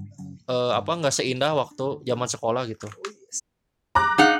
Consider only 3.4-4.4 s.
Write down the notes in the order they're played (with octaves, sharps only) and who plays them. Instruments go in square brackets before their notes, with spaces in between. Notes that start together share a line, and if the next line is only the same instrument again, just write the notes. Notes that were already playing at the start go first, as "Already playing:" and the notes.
[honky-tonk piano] A#5 D6 F#6
[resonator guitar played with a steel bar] D#4 F5 F#5 [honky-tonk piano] G#4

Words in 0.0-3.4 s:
eh, apa nggak seindah waktu zaman sekolah gitu.